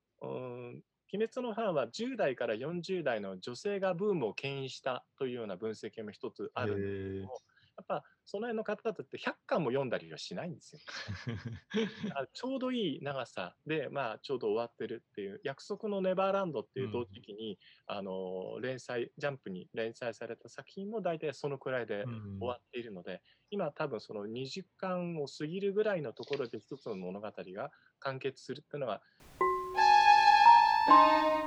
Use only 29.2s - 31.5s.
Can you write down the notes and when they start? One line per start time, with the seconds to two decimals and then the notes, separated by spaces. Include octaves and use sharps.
29.41 F#4
29.77 G#5 A5
30.46 A#5
30.88 D4 D#4 C6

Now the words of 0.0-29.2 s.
う、うーん、鬼滅のファンは10代から40代の女性がブームを牽引したというような分析も一つあるんですけども、やっぱその辺の方々って100巻も読んだりはしないんですよ。あちょうどいい長さ。で、まあ、ちょうど終わってるっていう、約束のネバーランドっていう同時期に、あの連載、ジャンプに連載された作品も大体そのくらいでうん。終わっているので、今多分その20巻を過ぎるぐらいのところで一つの物語が完結するっていうのは